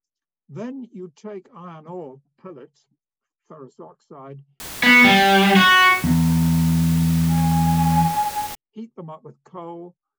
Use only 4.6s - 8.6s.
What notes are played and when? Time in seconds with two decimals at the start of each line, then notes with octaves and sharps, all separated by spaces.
4.83 B3
5.05 G3
5.56 F#4
6.04 E2
7.29 G#5